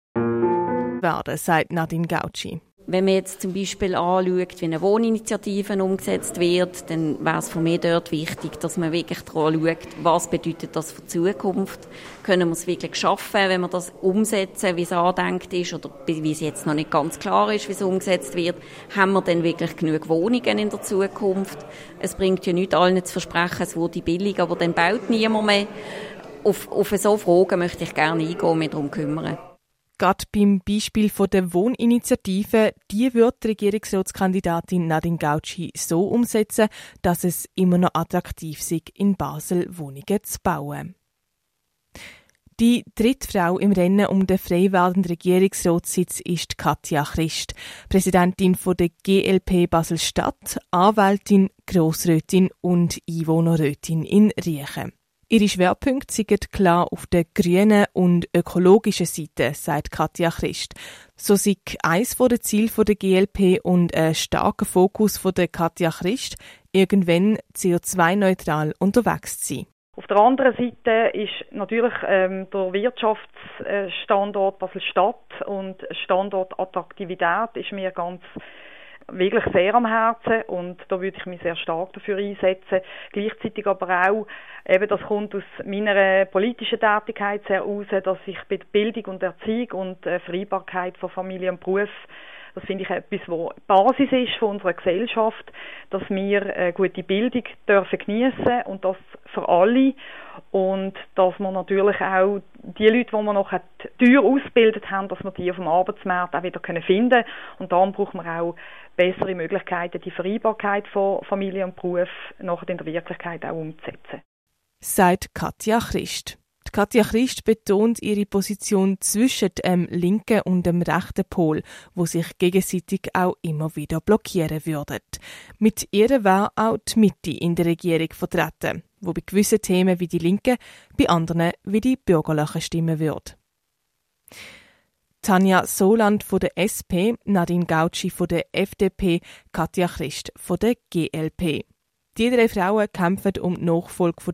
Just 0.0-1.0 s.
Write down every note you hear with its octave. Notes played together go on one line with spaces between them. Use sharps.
A#2
F3
B3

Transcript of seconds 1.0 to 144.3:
werden, sagt Nadine Gauci. Wenn man jetzt zum Beispiel anschaut, wie eine Wohninitiative umgesetzt wird, dann wäre es von mir dort wichtig, dass man wirklich daran schaut, was bedeutet das für die Zukunft. Können wir es wirklich schaffen, wenn wir das umsetzen, wie es andenkt ist, oder wie es jetzt noch nicht ganz klar ist, wie es umgesetzt wird, haben wir dann wirklich genug Wohnungen in der Zukunft? Es bringt ja nicht allen zu versprechen, es wurde billig, aber dann baut niemand mehr. Auf, auf so Fragen möchte ich gerne eingehen und mich darum kümmern. Gerade beim Beispiel von der Wohninitiative, die wird die Regierungsratskandidatin Nadine Gauci so umsetzen, dass es immer noch attraktiv ist, in Basel Wohnungen zu bauen. Die dritte Frau im Rennen um den frei werdenden Regierungsratssitz ist Katja Christ, Präsidentin der GLP Basel-Stadt, Anwältin, Grossrätin und Einwohnerrätin in Riechen. Ihre Schwerpunkte sind klar auf der grünen und ökologischen Seite, sagt Katja Christ. So sieht eins der Ziele der GLP und ein starker Fokus von der Katja Christ, irgendwann CO2-neutral unterwegs zu sein. Auf der anderen Seite ist natürlich ähm, der Wirtschaftsstandort Basel-Stadt und Standortattraktivität ist mir ganz wirklich sehr am Herzen und da würde ich mich sehr stark dafür einsetzen. Gleichzeitig aber auch, eben das kommt aus meiner politischen Tätigkeit sehr raus, dass ich bei Bildung und Erziehung und äh, Vereinbarkeit von Familie und Beruf das finde ich etwas, wo Basis ist von unserer Gesellschaft, dass wir eine gute Bildung dürfen genießen und das für alle und dass man natürlich auch die Leute, die wir noch teuer ausgebildet haben, dass wir die auf dem Arbeitsmarkt auch wieder finden können und dann braucht man auch bessere Möglichkeiten, die Vereinbarkeit von Familie und Beruf nachher in der Wirklichkeit auch umzusetzen. Sagt Katja Christ. Katja Christ betont ihre Position zwischen dem linken und dem rechten Pol, wo sich gegenseitig auch immer wieder blockieren würden. Mit ihr war auch die Mitte in der Regierung vertreten, wo bei gewissen Themen wie die Linke, bei anderen wie die Bürgerlichen stimmen würde. Tanja Soland von der SP, Nadine Gauci von der FDP, Katja Christ von der GLP. Die drei Frauen kämpfen um die Nachfolge von